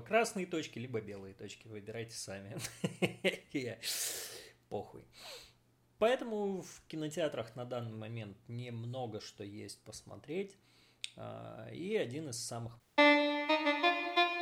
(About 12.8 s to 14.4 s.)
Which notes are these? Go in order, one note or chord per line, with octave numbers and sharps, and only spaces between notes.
D4
D#4
D4
F4
F4